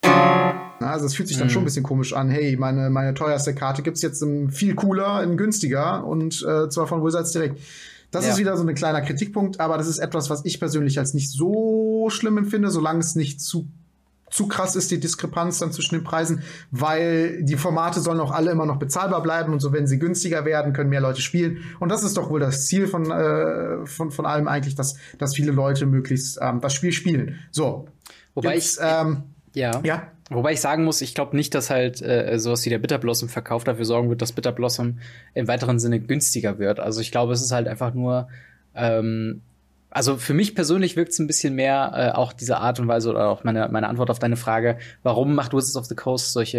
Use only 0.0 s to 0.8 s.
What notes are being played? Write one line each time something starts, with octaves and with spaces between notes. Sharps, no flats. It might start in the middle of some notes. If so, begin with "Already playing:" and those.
C#3 F3 F#3 D4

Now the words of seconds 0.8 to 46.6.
Ne? Also es fühlt sich dann mhm. schon ein bisschen komisch an. Hey, meine, meine teuerste Karte gibt's jetzt im viel cooler, in günstiger und äh, zwar von Wizards direkt. Das ja. ist wieder so ein kleiner Kritikpunkt, aber das ist etwas, was ich persönlich als nicht so schlimm empfinde, solange es nicht zu zu krass ist die Diskrepanz dann zwischen den Preisen, weil die Formate sollen auch alle immer noch bezahlbar bleiben und so, wenn sie günstiger werden, können mehr Leute spielen. Und das ist doch wohl das Ziel von, äh, von, von allem eigentlich, dass, dass viele Leute möglichst ähm, das Spiel spielen. So. Wobei Jetzt, ich, ähm, ja. ja. Wobei ich sagen muss, ich glaube nicht, dass halt äh, sowas wie der Bitter Blossom Verkauf dafür sorgen wird, dass Bitter Blossom im weiteren Sinne günstiger wird. Also ich glaube, es ist halt einfach nur ähm, also für mich persönlich wirkt es ein bisschen mehr äh, auch diese Art und Weise oder auch meine, meine Antwort auf deine Frage, warum macht Wizards of the Coast solche